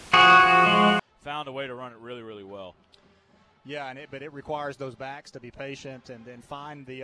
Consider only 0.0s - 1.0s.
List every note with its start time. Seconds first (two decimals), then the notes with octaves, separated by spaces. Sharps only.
0.13 F3 F#4 G#4
0.40 F3
0.66 G#3